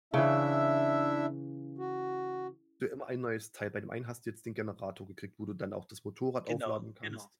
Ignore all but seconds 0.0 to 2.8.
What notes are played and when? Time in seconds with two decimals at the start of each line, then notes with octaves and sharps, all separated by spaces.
0.14 C#3 E3 D4 E4 E5
1.78 F#4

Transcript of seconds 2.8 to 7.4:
du immer ein neues Teil. Bei dem einen hast du jetzt den Generator gekriegt, wo du dann auch das Motorrad Genau, aufladen genau, kannst.